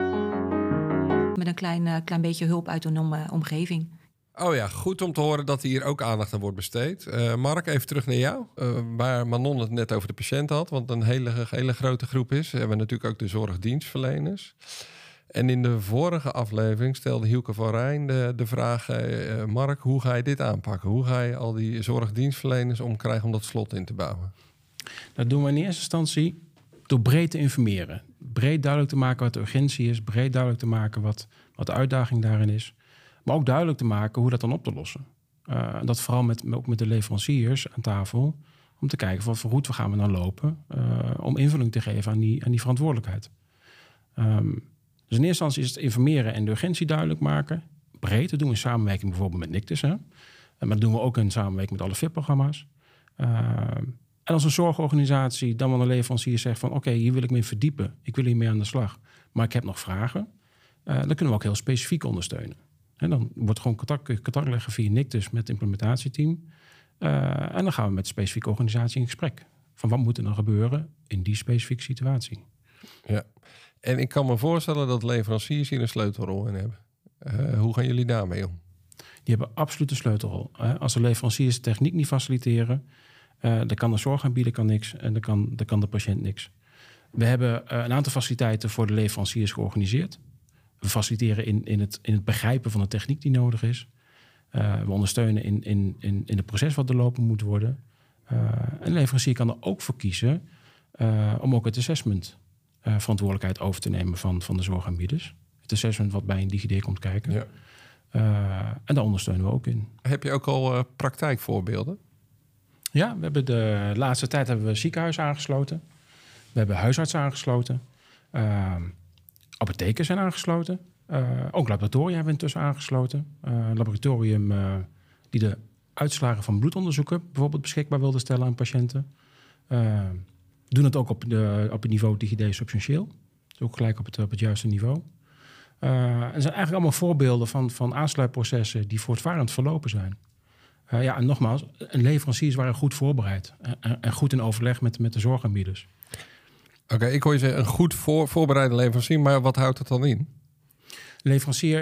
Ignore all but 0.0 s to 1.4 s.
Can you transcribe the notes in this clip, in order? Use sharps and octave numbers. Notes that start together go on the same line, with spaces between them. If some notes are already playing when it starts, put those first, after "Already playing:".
Already playing: F#2 F#4
G#3
F#2
G#3 D#4
D#3
F#2
G#3 F#4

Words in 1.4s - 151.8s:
met een klein, klein beetje hulp uit hun om, omgeving. Oh ja, goed om te horen dat hier ook aandacht aan wordt besteed. Uh, Mark, even terug naar jou. Uh, waar Manon het net over de patiënt had, want een hele, hele grote groep is, hebben we natuurlijk ook de zorgdienstverleners. En in de vorige aflevering stelde Hielke van Rijn de, de vraag: eh, Mark, hoe ga je dit aanpakken? Hoe ga je al die zorgdienstverleners omkrijgen om dat slot in te bouwen? Dat doen we in eerste instantie door breed te informeren. Breed duidelijk te maken wat de urgentie is, breed duidelijk te maken wat, wat de uitdaging daarin is. Maar ook duidelijk te maken hoe dat dan op te lossen. Uh, dat vooral met, ook met de leveranciers aan tafel. Om te kijken wat voor route gaan we dan lopen. Om invulling te geven aan die, aan die verantwoordelijkheid. Um, dus in eerste instantie is het informeren en de urgentie duidelijk maken. Breed, dat doen we in samenwerking bijvoorbeeld met NICTUS. Hè? Maar dat doen we ook in samenwerking met alle VIP-programma's. Uh, en als een zorgorganisatie dan wel een leverancier zegt van... oké, hier wil ik mee verdiepen, ik wil hiermee aan de slag... maar ik heb nog vragen, uh, dan kunnen we ook heel specifiek ondersteunen. En dan wordt gewoon contact, contact leggen via NICTUS met het implementatieteam... Uh, en dan gaan we met de specifieke organisatie in gesprek. Van wat moet er dan gebeuren in die specifieke situatie? Ja, en ik kan me voorstellen dat leveranciers hier een sleutelrol in hebben. Uh, hoe gaan jullie daarmee om? Die hebben absoluut een sleutelrol. Als de leveranciers de techniek niet faciliteren, uh, dan kan de zorgaanbieder kan niks en dan kan, dan kan de patiënt niks. We hebben uh, een aantal faciliteiten voor de leveranciers georganiseerd. We faciliteren in, in, het, in het begrijpen van de techniek die nodig is. we ondersteunen in, in, in, in het proces wat er lopen moet worden. en de leverancier kan er ook voor kiezen om ook het assessment uh, verantwoordelijkheid over te nemen van, van de zorgaanbieders. Het assessment wat bij een DigiD komt kijken. Ja. en daar ondersteunen we ook in. Heb je ook al praktijkvoorbeelden? Ja, we hebben de laatste tijd hebben we ziekenhuis aangesloten. We hebben huisarts aangesloten. Apotheken zijn aangesloten. Ook laboratoria hebben we intussen aangesloten. Laboratorium die de uitslagen van bloedonderzoeken bijvoorbeeld beschikbaar wilde stellen aan patiënten. Doen het ook op, de, op het niveau DigiD substantieel. Dus ook gelijk op het, op het juiste niveau. er zijn eigenlijk allemaal voorbeelden van, van aansluitprocessen die voortvarend verlopen zijn. ja, en nogmaals, een leveranciers waren goed voorbereid en, en goed in overleg met, met de zorgaanbieders. Oké, ik hoor je zeggen een goed voor, voorbereide leverancier, maar wat houdt dat dan in? Leverancier